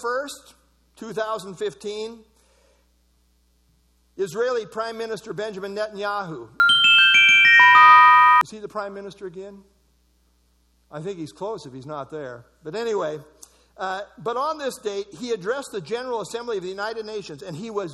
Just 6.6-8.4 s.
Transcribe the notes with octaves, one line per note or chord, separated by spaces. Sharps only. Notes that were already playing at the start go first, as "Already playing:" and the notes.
Already playing: F6
G7
E7
G6
D7
D7
A#6
B5
D#6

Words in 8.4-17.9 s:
is he the Prime Minister again? I think he's close if he's not there. But anyway, uh, but on this date, he addressed the General Assembly of the United Nations, and he was